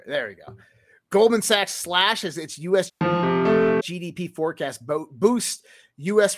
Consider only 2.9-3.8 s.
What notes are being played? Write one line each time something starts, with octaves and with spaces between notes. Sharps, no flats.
F3
C3
A3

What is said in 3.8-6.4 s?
GDP forecast, bo- boost U.S.